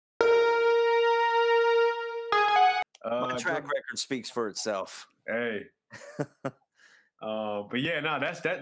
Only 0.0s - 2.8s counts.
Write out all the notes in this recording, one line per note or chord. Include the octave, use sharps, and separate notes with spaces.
A#4
G#4
G#5
F#5